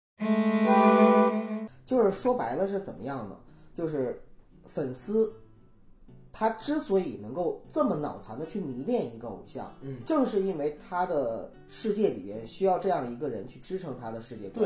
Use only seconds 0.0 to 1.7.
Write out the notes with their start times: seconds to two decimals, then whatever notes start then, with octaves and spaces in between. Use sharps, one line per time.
0.21 G#3 A3
0.66 G4 B4